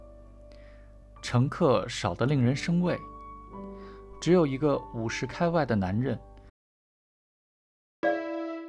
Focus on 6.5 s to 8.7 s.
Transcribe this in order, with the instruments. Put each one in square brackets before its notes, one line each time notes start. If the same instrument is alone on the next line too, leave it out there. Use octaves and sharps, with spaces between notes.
[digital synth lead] E4 [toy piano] G#4 D5 F5